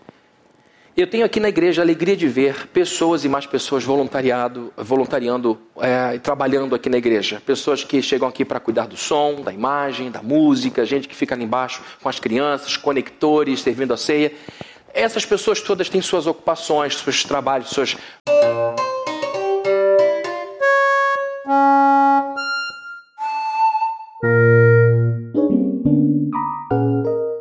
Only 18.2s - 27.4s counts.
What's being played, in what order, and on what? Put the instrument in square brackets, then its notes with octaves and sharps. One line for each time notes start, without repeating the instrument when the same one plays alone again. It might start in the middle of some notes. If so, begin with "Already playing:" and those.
[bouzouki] D4
A#2
C5
D#4
C#5
G4
G3
E4
F4
[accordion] C#5
C#4
F6
[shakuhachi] A5
[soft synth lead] A#2 [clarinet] A#4
[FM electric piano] D4 D#4 G#4 B4 C#5
G3 A#3 C4 C#4
D3 A#3 B3 C#4 D4
A#5 B5 D6 D#6
A#2 C#4 G#4 B4 F#5 F6
A#4 D#5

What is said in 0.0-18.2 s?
Eu tenho aqui na igreja a alegria de ver pessoas e mais pessoas voluntariado, voluntariando é, trabalhando aqui na igreja. Pessoas que chegam aqui para cuidar do som, da imagem, da música, gente que fica ali embaixo com as crianças, conectores, servindo a ceia. Essas pessoas todas têm suas ocupações, seus trabalhos, suas